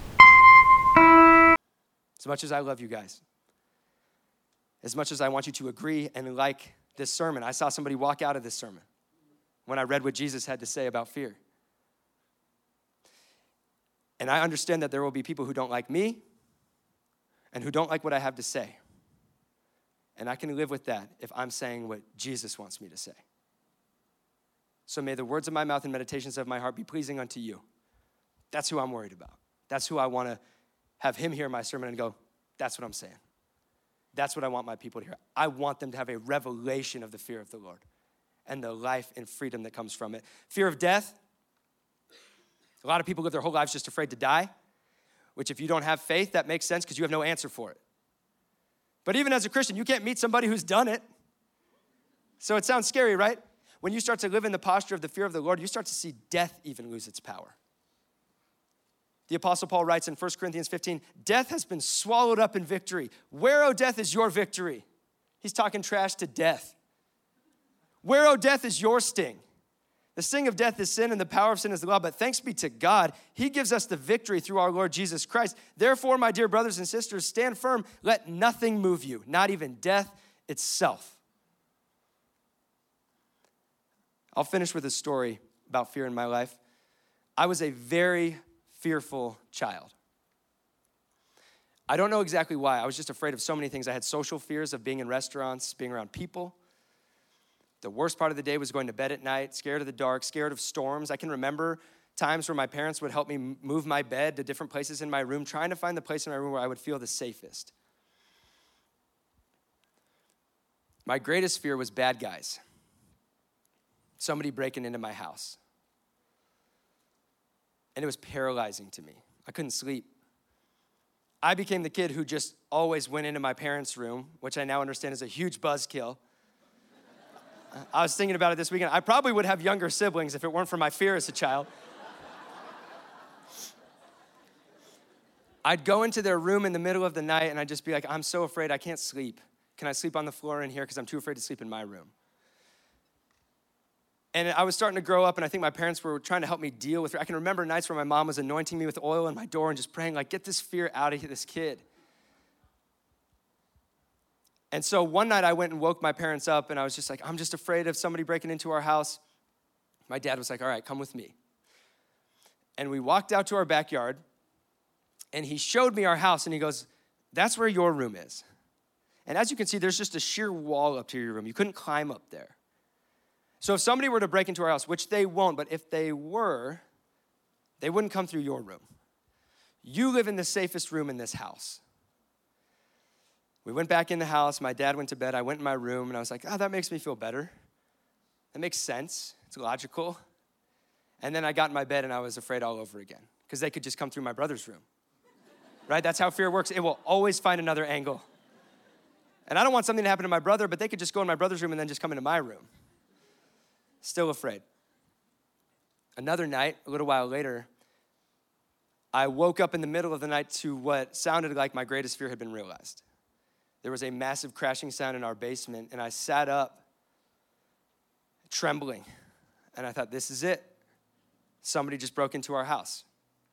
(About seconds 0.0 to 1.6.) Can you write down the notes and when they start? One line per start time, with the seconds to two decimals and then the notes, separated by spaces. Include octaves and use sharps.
0.20 C6
0.97 E4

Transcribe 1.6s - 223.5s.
As much as I love you guys, as much as I want you to agree and like this sermon, I saw somebody walk out of this sermon when I read what Jesus had to say about fear. And I understand that there will be people who don't like me and who don't like what I have to say. And I can live with that if I'm saying what Jesus wants me to say. So may the words of my mouth and meditations of my heart be pleasing unto you. That's who I'm worried about. That's who I want to have him hear my sermon and go, that's what I'm saying. That's what I want my people to hear. I want them to have a revelation of the fear of the Lord and the life and freedom that comes from it. Fear of death. A lot of people live their whole lives just afraid to die, which, if you don't have faith, that makes sense because you have no answer for it. But even as a Christian, you can't meet somebody who's done it. So it sounds scary, right? When you start to live in the posture of the fear of the Lord, you start to see death even lose its power. The Apostle Paul writes in 1 Corinthians 15 Death has been swallowed up in victory. Where, O death, is your victory? He's talking trash to death. Where, O death, is your sting? The sting of death is sin, and the power of sin is the law. But thanks be to God, He gives us the victory through our Lord Jesus Christ. Therefore, my dear brothers and sisters, stand firm. Let nothing move you, not even death itself. I'll finish with a story about fear in my life. I was a very fearful child. I don't know exactly why. I was just afraid of so many things. I had social fears of being in restaurants, being around people. The worst part of the day was going to bed at night, scared of the dark, scared of storms. I can remember times where my parents would help me move my bed to different places in my room, trying to find the place in my room where I would feel the safest. My greatest fear was bad guys, somebody breaking into my house. And it was paralyzing to me. I couldn't sleep. I became the kid who just always went into my parents' room, which I now understand is a huge buzzkill I was thinking about it this weekend. I probably would have younger siblings if it weren't for my fear as a child. I'd go into their room in the middle of the night and I'd just be like, I'm so afraid I can't sleep. Can I sleep on the floor in here? Because I'm too afraid to sleep in my room. And I was starting to grow up, and I think my parents were trying to help me deal with it. I can remember nights where my mom was anointing me with oil in my door and just praying, like, get this fear out of this kid. And so one night I went and woke my parents up and I was just like, I'm just afraid of somebody breaking into our house. My dad was like, All right, come with me. And we walked out to our backyard and he showed me our house and he goes, That's where your room is. And as you can see, there's just a sheer wall up to your room. You couldn't climb up there. So if somebody were to break into our house, which they won't, but if they were, they wouldn't come through your room. You live in the safest room in this house. We went back in the house. My dad went to bed. I went in my room and I was like, oh, that makes me feel better. That makes sense. It's logical. And then I got in my bed and I was afraid all over again because they could just come through my brother's room. Right? That's how fear works. It will always find another angle. And I don't want something to happen to my brother, but they could just go in my brother's room and then just come into my room. Still afraid. Another night, a little while later, I woke up in the middle of the night to what sounded like my greatest fear had been realized there was a massive crashing sound in our basement, and I sat up trembling. And I thought, this is it. Somebody just broke into our house.